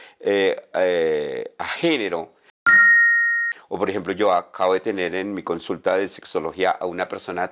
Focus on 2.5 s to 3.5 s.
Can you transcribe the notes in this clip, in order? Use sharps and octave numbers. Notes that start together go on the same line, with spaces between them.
F6 A#6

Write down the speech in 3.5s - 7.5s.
o por ejemplo yo acabo de tener en mi consulta de sexología a una persona